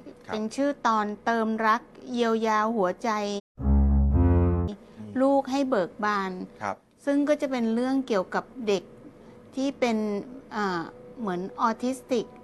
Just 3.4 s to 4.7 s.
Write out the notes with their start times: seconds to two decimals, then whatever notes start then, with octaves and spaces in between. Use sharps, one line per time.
3.59 C#2
4.11 F2